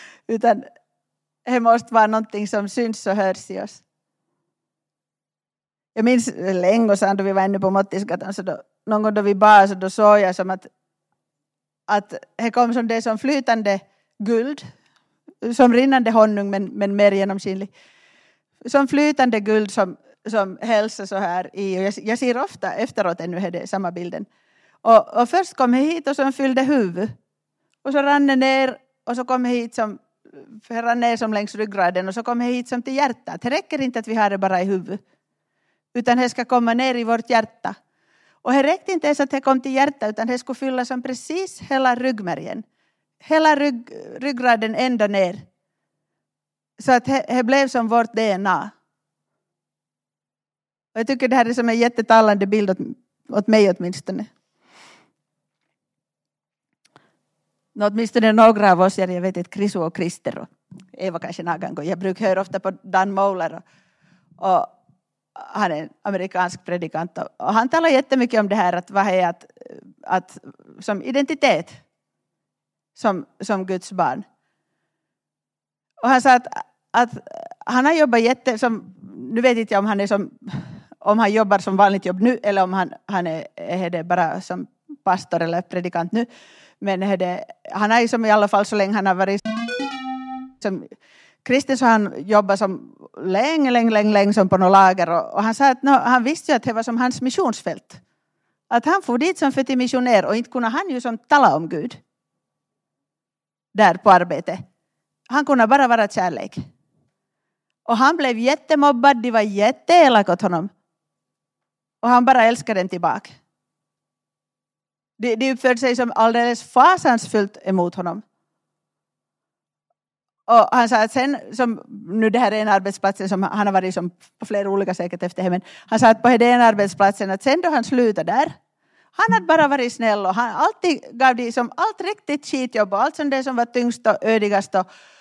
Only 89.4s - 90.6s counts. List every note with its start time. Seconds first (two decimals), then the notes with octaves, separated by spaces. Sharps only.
89.45 A3
89.57 A#3
89.68 B4
89.79 C#4
89.91 C4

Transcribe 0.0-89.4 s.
utan det måste vara någonting som syns och hörs i oss. Jag minns länge sedan då vi var ännu på Mottisgatan, så då, någon gång då vi bad så då såg jag som att, att det kom som det som flytande guld, som rinnande honung men, men mer genomskinlig. Som flytande guld som, som hälsar så här i. Och jag, jag ser ofta efteråt ännu är det samma bilden. Och, och först kom jag hit och så fyllde huvud. Och så rann det ner och så kom jag hit som rann ner som längs ryggraden och så kom jag hit som till hjärtat. Det räcker inte att vi har det bara i huvudet. Utan det ska komma ner i vårt hjärta. Och det räckte inte ens att det kom till hjärtat utan det skulle fylla som precis hela ryggmärgen. Hela rygg, ryggraden ända ner. Så att det, blev som vårt DNA. Och jag tycker det här är som en jättetalande bild åt, åt mig åtminstone. Åtminstone några av oss, jag vet inte, Krisu och Krister och Eva kanske någon gång. Jag brukar höra ofta på Dan Moller och, och han är en amerikansk predikant och han talar jättemycket om det här att vad är att, att som identitet som, som Guds barn. Och han sa att, att han har jobbat jätte, som, nu vet inte jag om han är som, om han jobbar som vanligt jobb nu eller om han, han är, är det bara som pastor eller predikant nu. Men är det, han har ju som i alla fall så länge han har varit